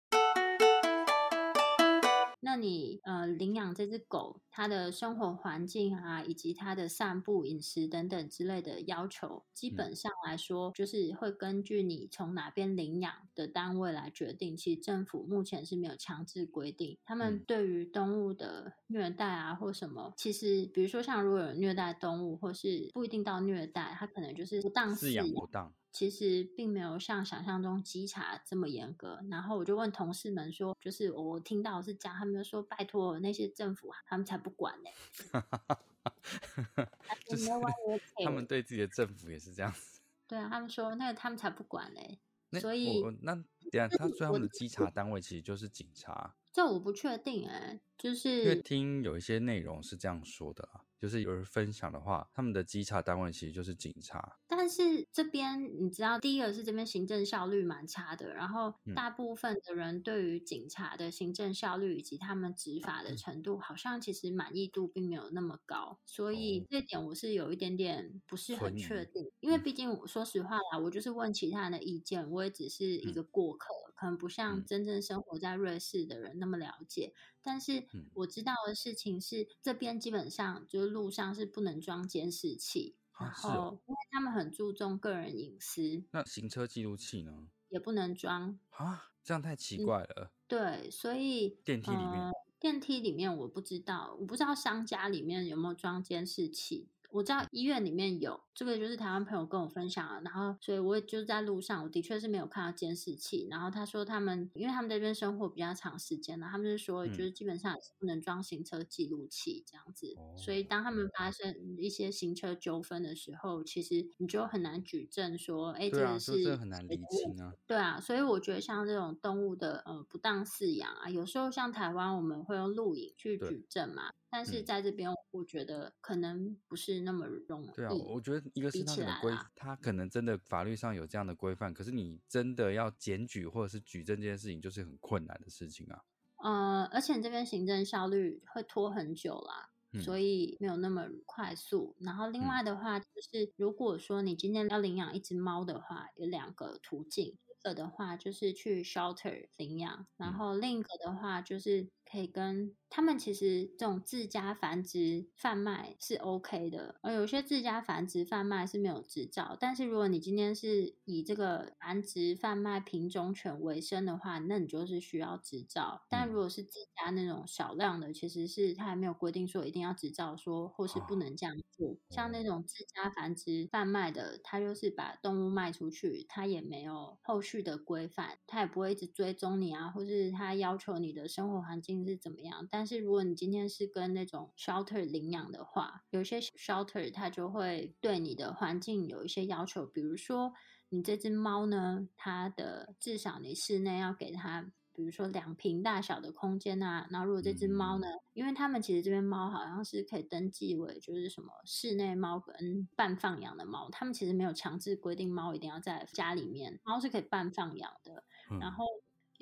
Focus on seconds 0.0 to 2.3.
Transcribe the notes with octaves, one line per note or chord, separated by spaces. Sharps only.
A4 F#5
F#4
A4 F#5
E4
D5 A5
E4
D5 A5
E4
B4 D5 F#5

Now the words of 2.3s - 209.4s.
那你呃领养这只狗，它的生活环境啊，以及它的散步、饮食等等之类的要求，基本上来说，就是会根据你从哪边领养的单位来决定。其实政府目前是没有强制规定，他们嗯。对于动物的虐待啊或什么，其实比如说像如果有虐待动物，或是不一定到虐待，他可能就是不当饲养不当，其实并没有像想象中稽查这么严格。然后我就问同事们说，就是我听到是这样，他们就说拜托那些政府啊，他们才不管呢、他们对自己的政府也是这样子。对啊，他们说那个他们才不管嘞、 那所以我那对啊，他所以他们的稽查单位其实就是警察。这我不确定哎，就是因为是听有一些内容是这样说的啦，就是有人分享的话，他们的稽查单位其实就是警察。但是这边你知道，第一个是这边行政效率蛮差的，然后嗯大部分的人对于警察的行政效率以及他们执法嗯的程度，好像其实满意度并没有那么高，所以哦这点我是有一点点不是很确定。因为毕竟我说实话啦，我就是问其他人的意见，我也只是一个过客，可能不像嗯真正生活在瑞士的人那么了解。但是嗯我知道的事情是，这边基本上就是路上是不能装监视器。然后，因为他们很注重个人隐私，那行车记录器呢？也不能装。啊，这样太奇怪了。对，所以电梯里面呃电梯里面我不知道，我不知道商家里面有没有装监视器。我知道医院里面有，这个就是台湾朋友跟我分享了，然后所以我也就在路上，我的确是没有看到监视器。然后他说他们，因为他们在这边生活比较长时间了，他们是说嗯就是基本上也是不能装行车记录器这样子。哦所以当他们发生一些行车纠纷的时候，其实你就很难举证说，哎，这个就是这很难厘谁的问清啊。对啊，所以我觉得像这种动物的呃不当饲养啊，有时候像台湾我们会用录影去举证嘛，但是嗯在这边我觉得可能不是那么容易。对啊，我觉得一个是他可能规他可能真的法律上有这样的规范，可是你真的要检举或者是举证这件事情，就是很困难的事情啊。呃，而且这边行政效率会拖很久啦。嗯所以没有那么快速。然后另外的话，就是如果说你今天要领养一只猫的话，有两个途径。一个的话就是去 shelter 领养，然嗯后另一个的话就是可以跟他们其实这种自家繁殖贩卖是 OK 的，而有些自家繁殖贩卖是没有执照。但是如果你今天是以这个繁殖贩卖品种犬为生的话，那你就是需要执照。但如果是自家那种少量的，其实是他还没有规定说一定要执照说，或是不能这样做。像那种自家繁殖贩卖的，他就是把动物卖出去，他也没有后续的规范，它也不会一直追踪你啊，或是它要求你的生活环境是怎么样。但是如果你今天是跟那种 shelter 领养的话，有些 shelter 它就会对你的环境有一些要求，比如说 你这只猫呢，它的至少你室内要给它。比如说两平大小的空间啊，然后如果这只猫呢，因为他们其实这边猫好像是可以登记为就是什么室内猫跟半放养的猫，他们其实没有强制规定猫一定要在家里面，猫是可以半放养的。嗯然后